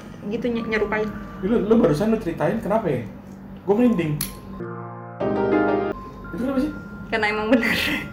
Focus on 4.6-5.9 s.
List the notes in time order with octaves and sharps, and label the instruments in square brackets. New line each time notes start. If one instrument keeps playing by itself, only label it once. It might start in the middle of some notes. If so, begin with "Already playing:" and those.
Already playing: [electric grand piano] A#2 F3 A#3 F4
[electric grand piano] C2 A#2 G#3 C4 [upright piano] D#4 G4
[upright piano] G4 A#4
F4 G#4
D#4 G4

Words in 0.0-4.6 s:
gitu ny- nyerupain Lu, lu barusan lu ceritain kenapa ya? Gue merinding.